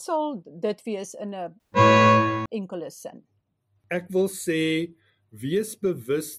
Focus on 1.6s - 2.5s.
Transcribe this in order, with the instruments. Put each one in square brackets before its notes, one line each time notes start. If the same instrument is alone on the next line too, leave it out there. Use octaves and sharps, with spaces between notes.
[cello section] A2 [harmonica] B4 C#5